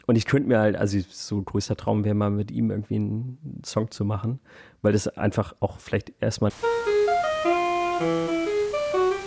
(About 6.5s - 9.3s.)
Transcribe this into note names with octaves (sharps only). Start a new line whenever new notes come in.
A#4
G#4
F5
D#5
F4
E3
E4
G#4
D5
F#4
G4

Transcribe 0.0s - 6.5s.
und ich könnte mir halt, also so größter Traum wäre mal mit ihm irgendwie einen Song zu machen, weil das einfach auch vielleicht erstmal